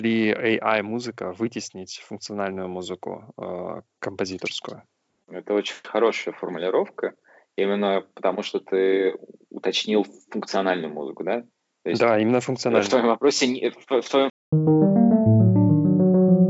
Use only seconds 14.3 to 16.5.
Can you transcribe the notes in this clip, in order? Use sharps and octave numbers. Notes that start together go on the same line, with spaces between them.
D#3
D#3
G3
A#3
A3
A2
F#3
D4
D#3
F#3
F#3
F#3
F3